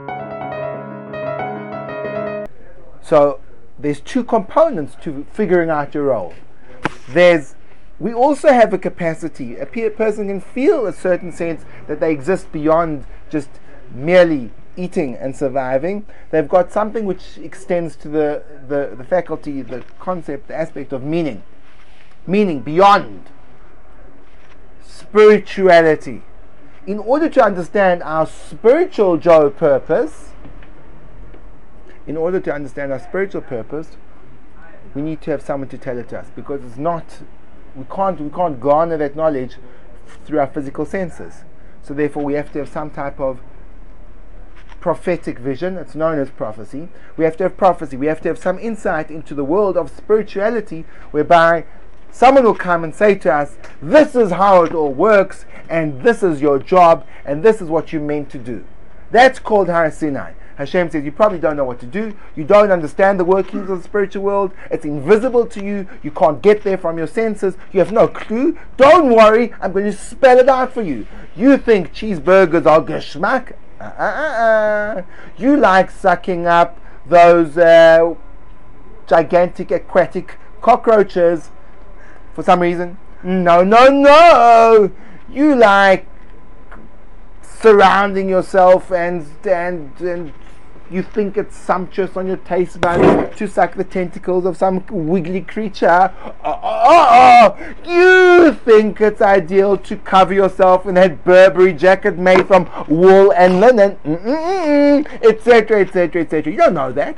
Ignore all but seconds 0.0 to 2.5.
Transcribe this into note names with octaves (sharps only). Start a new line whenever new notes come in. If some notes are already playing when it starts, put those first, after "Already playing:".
Already playing: C#3
G#3 F#5
E5
D#4
E5
C#3 F#5
D#5
C#3
E5
G#3
D#4
C#3
D#5
C#3 E5
G#3 F#5
D#4
C#3 E5
C#3 D#5
G#3 D#5
E5
D#4
D#5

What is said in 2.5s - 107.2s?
So, there's two components to figuring out your role. There's we also have a capacity. A person can feel a certain sense that they exist beyond just merely eating and surviving. They've got something which extends to the, the, the faculty, the concept, the aspect of meaning. Meaning beyond spirituality. In order to understand our spiritual Joe purpose, in order to understand our spiritual purpose, we need to have someone to tell it to us because it's not we can't we can't garner that knowledge through our physical senses. So therefore, we have to have some type of prophetic vision. It's known as prophecy. We have to have prophecy. We have to have some insight into the world of spirituality, whereby someone will come and say to us, "This is how it all works, and this is your job, and this is what you're meant to do." That's called Har Sinai. Hashem says, You probably don't know what to do. You don't understand the workings of the spiritual world. It's invisible to you. You can't get there from your senses. You have no clue. Don't worry. I'm going to spell it out for you. You think cheeseburgers are geschmack? Uh, uh, uh. You like sucking up those uh, gigantic aquatic cockroaches for some reason. No, no, no. You like surrounding yourself and and and You think it's sumptuous on your taste buds to suck the tentacles of some wiggly creature. Oh, oh, oh, You think it's ideal to cover yourself in that Burberry jacket made from wool and linen, etc., etc., etc. You don't know that.